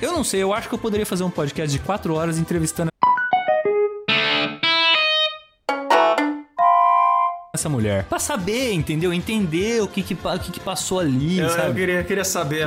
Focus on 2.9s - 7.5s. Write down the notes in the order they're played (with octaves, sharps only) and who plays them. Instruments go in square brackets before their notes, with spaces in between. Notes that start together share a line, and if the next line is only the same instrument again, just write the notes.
[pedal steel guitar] B5
F#6
F#5
D#5
G#4
[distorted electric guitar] D3 A3
E4
D#5
[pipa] C#4
E3 A3 F#4 A#5
D4
[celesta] F5 [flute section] G5 B5 C6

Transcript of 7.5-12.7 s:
essa mulher. Pra saber, entendeu? Entender o que que, o que, que passou ali, Eu, eu queria, queria saber.